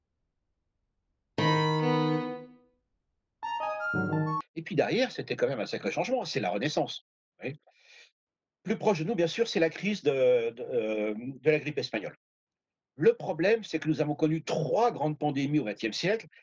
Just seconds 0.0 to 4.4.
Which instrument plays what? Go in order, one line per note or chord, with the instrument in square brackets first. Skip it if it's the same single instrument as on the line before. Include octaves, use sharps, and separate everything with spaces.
[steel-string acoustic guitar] D#3 [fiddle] B5
[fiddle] B3
[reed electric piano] A5 [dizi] A#5
[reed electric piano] D#5 G#5 [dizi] D#6
[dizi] F6
[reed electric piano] G#2 D3 F#3
D#3 A5
[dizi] C#6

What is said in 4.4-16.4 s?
Et puis derrière, c'était quand même un sacré changement, c'est la Renaissance. Plus proche de nous, bien sûr, c'est la crise de, la grippe espagnole. Le problème, c'est que nous avons connu trois grandes pandémies au XXe siècle,